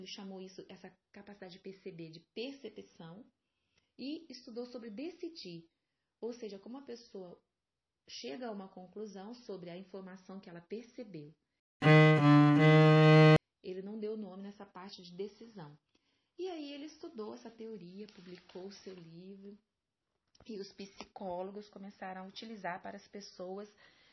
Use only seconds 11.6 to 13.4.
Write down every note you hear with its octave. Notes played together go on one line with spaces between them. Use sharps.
D#3
D3
D#3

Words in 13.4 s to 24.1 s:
Ele não deu nome nessa parte de decisão. E aí ele estudou essa teoria, publicou o seu livro, e os psicólogos começaram a utilizar para as pessoas